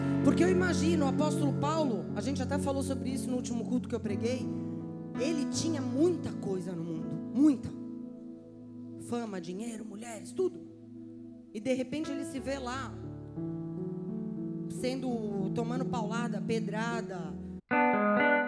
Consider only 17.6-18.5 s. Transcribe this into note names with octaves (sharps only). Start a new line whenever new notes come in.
B3 D4
G#3
B3 D4